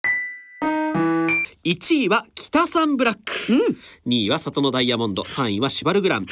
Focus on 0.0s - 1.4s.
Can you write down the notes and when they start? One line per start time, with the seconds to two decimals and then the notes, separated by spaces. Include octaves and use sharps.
0.04 B6
0.62 D#4
0.94 E3
1.29 D7